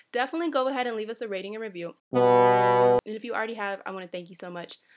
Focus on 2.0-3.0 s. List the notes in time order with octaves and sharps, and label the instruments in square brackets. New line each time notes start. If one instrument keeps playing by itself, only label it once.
[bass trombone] B2 [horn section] G3 B3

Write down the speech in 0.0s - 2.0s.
definitely go ahead and leave us a rating and review.